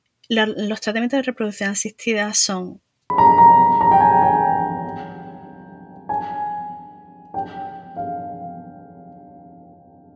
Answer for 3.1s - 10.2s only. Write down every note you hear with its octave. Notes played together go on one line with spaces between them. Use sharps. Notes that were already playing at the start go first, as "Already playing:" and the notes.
Already playing: B5
A#5
A#5
A#5
G5
G#5
G5
G#5
G5
F5